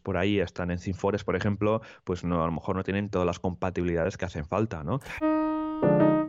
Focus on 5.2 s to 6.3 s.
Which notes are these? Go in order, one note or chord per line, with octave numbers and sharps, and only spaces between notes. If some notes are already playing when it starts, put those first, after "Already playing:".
Already playing: D#4
D3 F3 G#3 D4
D#4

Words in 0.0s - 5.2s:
por ahí, están en Sinfores, por ejemplo, pues no, a lo mejor no tienen todas las compatibilidades que hacen falta, ¿no?